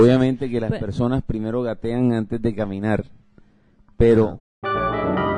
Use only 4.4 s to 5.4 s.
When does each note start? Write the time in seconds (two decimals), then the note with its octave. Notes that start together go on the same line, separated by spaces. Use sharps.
4.63 A2 G4 D5 D6 F#6
4.75 A#1 A3 D4 C#5 D6
4.91 E4 G#4 D#5 E5
5.03 F#2 D#3 B3 D4 F4
5.17 C#2 G4 D#5 B5 F6